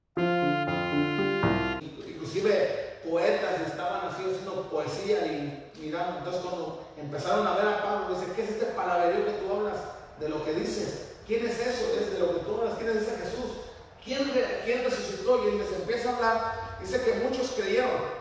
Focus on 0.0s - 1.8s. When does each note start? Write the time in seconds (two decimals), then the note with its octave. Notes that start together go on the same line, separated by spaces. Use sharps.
0.17 F3 F4
0.42 D3
0.67 F2 F4
0.92 D3
1.18 G3
1.43 C2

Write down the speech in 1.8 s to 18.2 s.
inclusive poetas estaban así haciendo poesía y mirando. Entonces cuando empezaron a ver a Pablo, dice, ¿qué es este palabrerío que tú hablas de lo que dices? ¿Quién es eso? Es de lo que tú hablas. ¿Quién es ese Jesús? ¿Quién, ¿Quién resucitó? Y les empieza a hablar Dice que muchos creyeron,